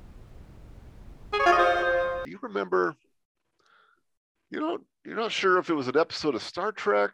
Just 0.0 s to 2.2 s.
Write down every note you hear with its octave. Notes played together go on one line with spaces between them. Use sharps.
G#4
C#5
F4
D#5
C5